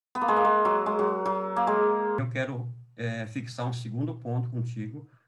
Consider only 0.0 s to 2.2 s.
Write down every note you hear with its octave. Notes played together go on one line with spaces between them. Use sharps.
B3
A#3
G#3
A#3
G#3
F#3
G#3
F#3
F#3
A#3
G#3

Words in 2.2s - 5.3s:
eu quero é, fixar um segundo ponto contigo,